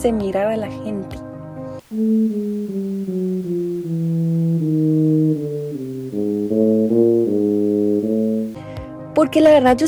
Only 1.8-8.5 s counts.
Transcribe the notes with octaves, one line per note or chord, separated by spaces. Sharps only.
A3
G#3
G3
F#3
F3
E3
D#3
D3
C3
G#2
A2
A#2
G#2
A2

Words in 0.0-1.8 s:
de mirar a la gente?